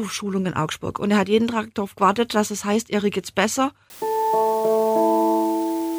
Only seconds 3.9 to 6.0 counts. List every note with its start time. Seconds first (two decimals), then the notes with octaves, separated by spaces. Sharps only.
4.02 A4
4.33 A3
4.65 A3
4.95 E4